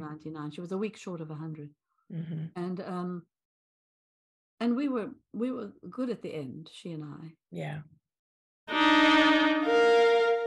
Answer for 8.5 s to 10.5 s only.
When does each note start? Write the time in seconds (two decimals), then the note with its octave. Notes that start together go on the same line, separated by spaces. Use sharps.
8.71 D4 D#4
9.65 A#4 F5